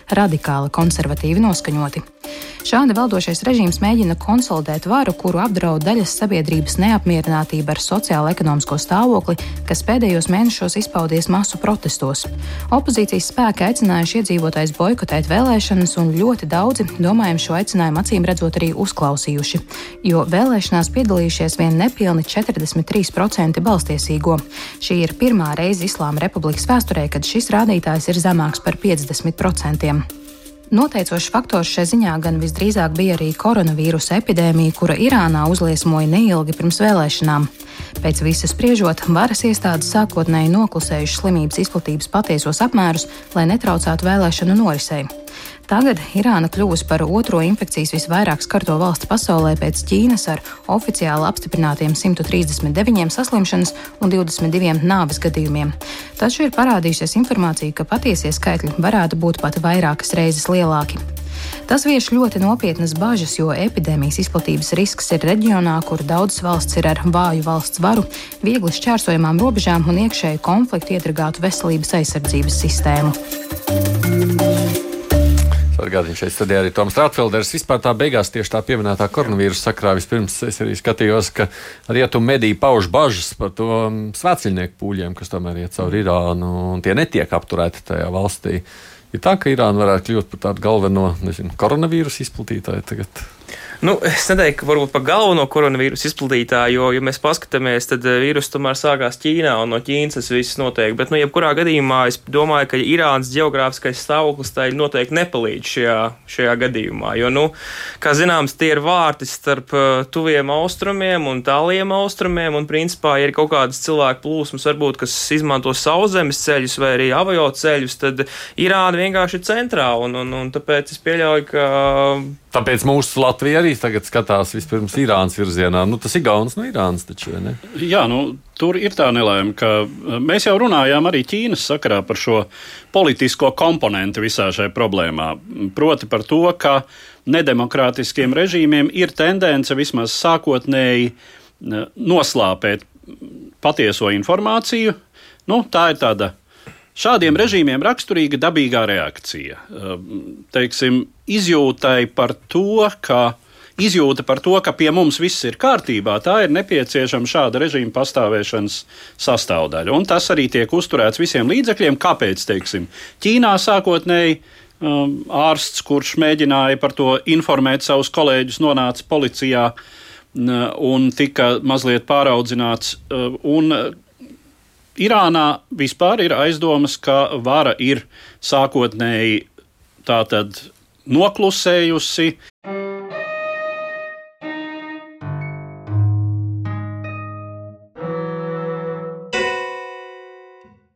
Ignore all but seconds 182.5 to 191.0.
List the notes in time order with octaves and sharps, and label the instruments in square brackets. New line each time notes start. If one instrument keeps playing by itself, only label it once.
[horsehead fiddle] G3
D#5
D#4
[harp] G1
C#7
G#2
G#3
D#5
[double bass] E3 F#3
[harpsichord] F#4 B4 C5 B5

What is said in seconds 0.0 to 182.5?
radikāli konservatīvi noskaņoti. Šādi valdošais režīms mēģina konsolidēt varu, kuru apdraud daļas sabiedrības neapmierinātība ar sociālo-ekonomisko stāvokli, kas pēdējos mēnešos izpaudies masu protestos. Opozīcijas spēki aicinājuši iedzīvotājus boikotēt vēlēšanas, un ļoti daudzi, domājam, šo aicinājumu acīm redzot arī uzklausījuši, jo vēlēšanās piedalījušies vien nepilni 43% balstiesīgo. Šī ir pirmā reize Islāma republikas vēsturē, kad šis rādītājs ir zemāks par 50%. Noteicošs faktors šai ziņā gan visdrīzāk bija arī koronavīrusa epidēmija, kura Irānā uzliesmoja neilgi pirms vēlēšanām. Pēc visa spriežot, varas iestādes sākotnēji noklusējušas slimības izplatības patiesos apmērus, lai netraucētu vēlēšanu norisei. Tagad Irāna kļuvusi par otro infekcijas visvairāk skarto valsti pasaulē pēc Ķīnas ar oficiāli apstiprinātiem 139 saslimšanas un 22 nāves gadījumiem. Taču ir parādījusies informācija, ka patiesie skaitļi varētu būt pat vairākas reizes lielāki. Tas vieš ļoti nopietnas bažas, jo epidēmijas izplatības risks ir reģionā, kur daudzas valsts ir ar vāju valsts varu, viegli šķērsojamām robežām un iekšēju konfliktu iedragātu veselības aizsardzības sistēmu. Atgādījums šeit studijā arī Toms Rātfelders. Vispār tā beigās tieši tā pieminētā koronavīrusa sakrā vispirms es arī skatījos, ka rietumu mediji pauž bažas par to svētceļnieku pūļiem, kas tomēr iet cauri Irānu, un tie netiek apturēti tajā valstī. Ir tā, ka Irāna varētu kļūt par tādu galveno nezinu, koronavīrusu izplatītāju tagad. Nu, es neteiktu, ka varbūt par galveno koronavīrusu izplatītāju, jo, ja mēs paskatāmies, tad eh, vīrus tomēr sākās Ķīnā un no Ķīnas tas viss notiek. Bet, nu, jebkurā gadījumā es domāju, ka Irānas geogrāfiskais stāvoklis tai noteikti nepalīdz šajā, šajā gadījumā. Jo, nu, kā zināms, tie ir vārti starp uh, tuviem austrumiem un tāliem austrumiem, un, principā, ja ir kaut kādas cilvēku plūsmas, varbūt, kas izmanto sauszemes ceļus vai arī avajo ceļus, tad Irāna vienkārši ir centrā, un, un, un tāpēc es pieļauju, ka Tāpēc mūsu Latvija arī tagad skatās vispirms Irānas virzienā. Nu, tas ir Gauns no Irānas taču, ne? Jā, nu, tur ir tā nelēma, ka eh, mēs jau runājām arī Ķīnas sakarā par šo politisko komponentu visā šajā problēmā. Proti par to, ka nedemokrātiskiem režīmiem ir tendence vismaz sākotnēji eh, noslāpēt patieso informāciju. Nu, tā ir tāda Šādiem režīmiem raksturīga dabīgā reakcija. Ehm, teiksim, izjūtai par to, ka izjūta par to, ka pie mums viss ir kārtībā, tā ir nepieciešama šāda režīma pastāvēšanas sastāvdaļa. Un tas arī tiek uzturēts visiem līdzekļiem. Kāpēc? Teiksim, Ķīnā sākotnēji um, ārsts, kurš mēģināja par to informēt savus kolēģus, nonāca policijā. un tika mazliet pāraudzināts. Un Irānā vispār ir aizdomas, ka vara ir sākotnēji tātad noklusējusi,